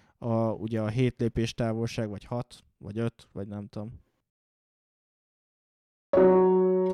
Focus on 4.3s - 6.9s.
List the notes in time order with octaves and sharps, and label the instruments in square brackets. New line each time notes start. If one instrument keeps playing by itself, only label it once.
[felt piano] F#3 C#5